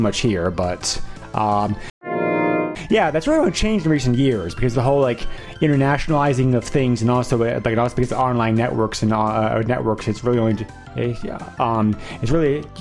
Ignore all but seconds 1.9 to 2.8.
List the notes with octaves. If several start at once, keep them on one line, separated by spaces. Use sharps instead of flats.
A#1 B2 D#3 G#3 D#4 F4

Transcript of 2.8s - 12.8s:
yeah, that's really only changed in recent years because the whole like internationalizing of things, and also uh, like also because of online networks and uh, uh, networks, it's really only. uh, Um, it's really,